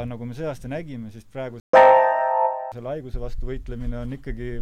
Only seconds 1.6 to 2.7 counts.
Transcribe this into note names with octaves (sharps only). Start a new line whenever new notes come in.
C5 D#5 E5 G5 A5 A#5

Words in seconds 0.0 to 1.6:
nagu me see aasta nägime, siis praegu